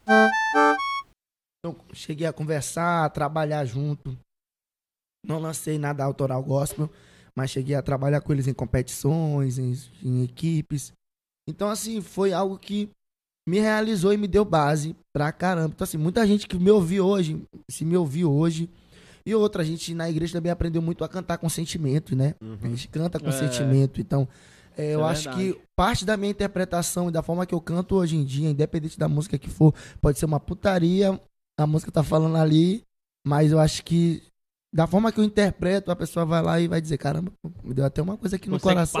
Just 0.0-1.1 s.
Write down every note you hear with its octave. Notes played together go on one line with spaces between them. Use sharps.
A3 G5
A5
D4 A4 G5
C#6